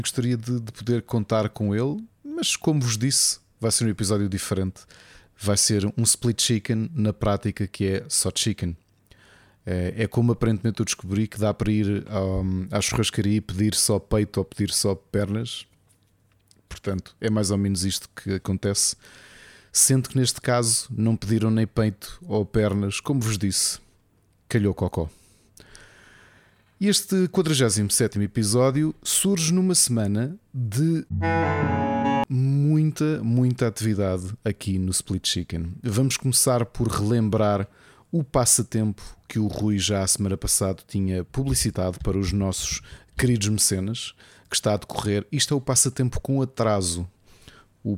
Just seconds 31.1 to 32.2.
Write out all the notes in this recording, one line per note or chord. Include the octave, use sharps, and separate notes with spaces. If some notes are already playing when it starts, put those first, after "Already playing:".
Already playing: F#2 D#3 G#3
E3
D3
A#2 C#3 G3 A#3 C#4
C#3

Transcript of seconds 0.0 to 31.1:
gostaria de, de poder contar com ele, mas como vos disse, vai ser um episódio diferente vai ser um split chicken na prática que é só chicken. É, é como aparentemente eu descobri que dá para ir um, à churrascaria e pedir só peito ou pedir só pernas. Portanto, é mais ou menos isto que acontece. Sendo que neste caso não pediram nem peito ou pernas, como vos disse, calhou cocó. Este 47 episódio surge numa semana de